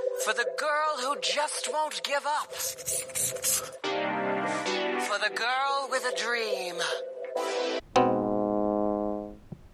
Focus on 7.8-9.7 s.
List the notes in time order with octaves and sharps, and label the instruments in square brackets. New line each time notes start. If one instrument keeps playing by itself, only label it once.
[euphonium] G#2 [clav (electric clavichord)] B2 B3 C4